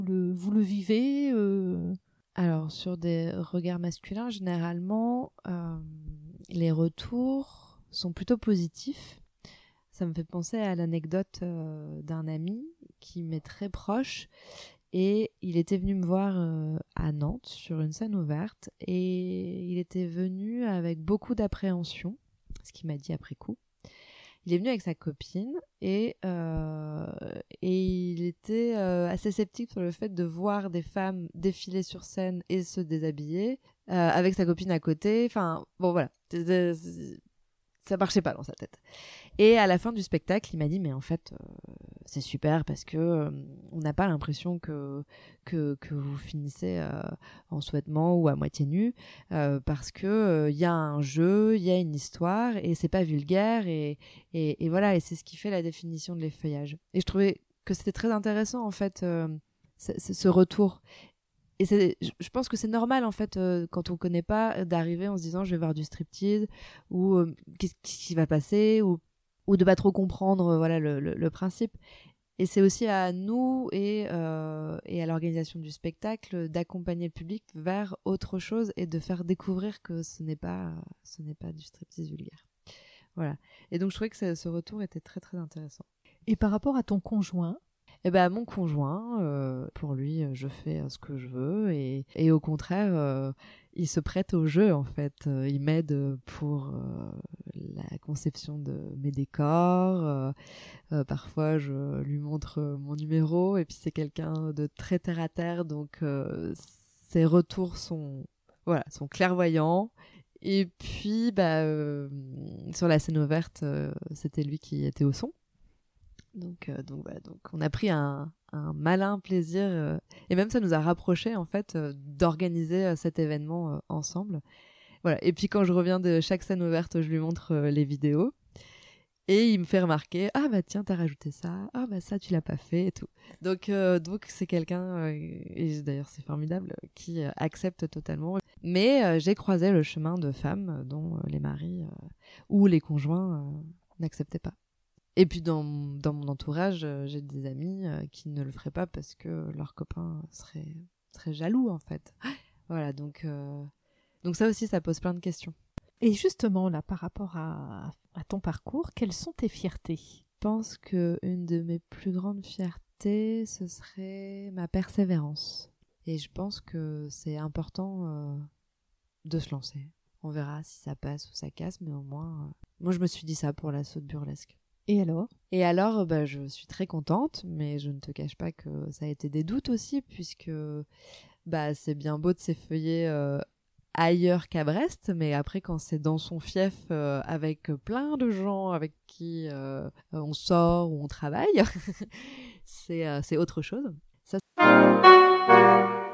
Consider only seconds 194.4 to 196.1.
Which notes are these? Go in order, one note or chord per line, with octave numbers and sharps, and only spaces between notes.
A#2 G3 C4 D#4 F4
F#4
A#2 G3 A#3 F#4